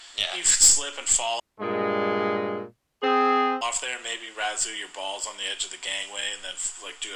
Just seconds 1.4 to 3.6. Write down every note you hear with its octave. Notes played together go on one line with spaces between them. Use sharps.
G2 A#2 G#3
C4 G#4